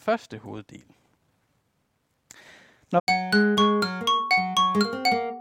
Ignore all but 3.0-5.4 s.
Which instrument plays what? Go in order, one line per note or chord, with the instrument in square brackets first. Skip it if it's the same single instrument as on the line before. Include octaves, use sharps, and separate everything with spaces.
[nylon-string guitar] F#3 [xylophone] F#5
[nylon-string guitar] G#3 [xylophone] F#6
[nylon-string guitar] G#3 [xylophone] C#6
[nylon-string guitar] F#3 [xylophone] F6
[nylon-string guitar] A#3
[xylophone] C#6
F#5
[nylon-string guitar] F#3
[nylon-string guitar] F#3 [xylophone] C#6
[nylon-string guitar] G#3
[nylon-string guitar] A#3 [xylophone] F6
[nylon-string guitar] C4
[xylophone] F#5
[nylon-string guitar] A#3